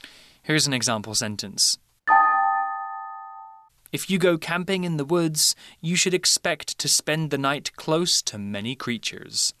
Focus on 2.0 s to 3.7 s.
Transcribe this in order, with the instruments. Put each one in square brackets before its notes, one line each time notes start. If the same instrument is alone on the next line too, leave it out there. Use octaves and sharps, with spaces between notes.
[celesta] G5 A5 D#6 A6